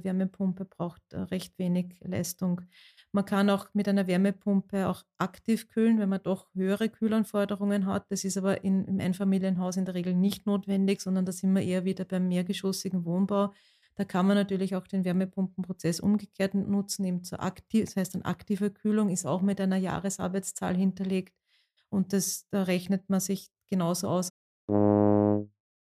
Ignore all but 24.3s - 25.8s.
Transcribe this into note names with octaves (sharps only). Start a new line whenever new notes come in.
G#2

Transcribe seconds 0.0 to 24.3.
Wärmepumpe braucht recht wenig Leistung. Man kann auch mit einer Wärmepumpe auch aktiv kühlen, wenn man doch höhere Kühlanforderungen hat. Das ist aber in, im Einfamilienhaus in der Regel nicht notwendig, sondern da sind wir eher wieder beim mehrgeschossigen Wohnbau. Da kann man natürlich auch den Wärmepumpenprozess umgekehrt nutzen, eben zur aktiv, das heißt, eine aktive Kühlung ist auch mit einer Jahresarbeitszahl hinterlegt. Und das, da rechnet man sich genauso aus.